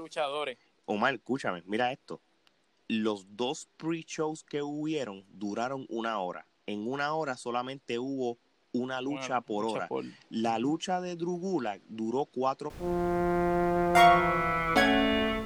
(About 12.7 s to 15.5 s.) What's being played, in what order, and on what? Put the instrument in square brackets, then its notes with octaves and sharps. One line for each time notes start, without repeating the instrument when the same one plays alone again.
[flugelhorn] F3
[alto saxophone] E3 [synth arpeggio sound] F5 A#5 C#6
[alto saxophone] A3 [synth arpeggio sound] C#4 F#5 G#6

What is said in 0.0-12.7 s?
luchadores. Omar, escúchame, mira esto. Los dos pre-shows que hubieron duraron una hora. En una hora solamente hubo una lucha Una por lucha hora. por- La lucha de Drew Gulak duró cuatro